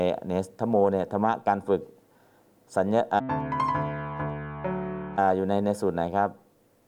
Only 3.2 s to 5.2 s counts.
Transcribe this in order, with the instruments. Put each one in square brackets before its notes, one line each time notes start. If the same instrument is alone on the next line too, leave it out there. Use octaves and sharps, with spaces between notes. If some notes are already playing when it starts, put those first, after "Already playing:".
Already playing: [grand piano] C3
D2 A5
B5
C6
B5
D2
D2
F#3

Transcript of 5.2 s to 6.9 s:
อยู่ในในสูตรไหนครับ